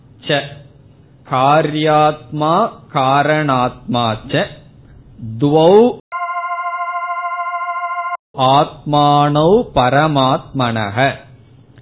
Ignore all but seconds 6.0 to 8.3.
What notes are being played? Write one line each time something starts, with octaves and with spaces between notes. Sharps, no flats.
F5 C6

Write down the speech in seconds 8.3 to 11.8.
ஆத்மானௌ பரமாத்மனக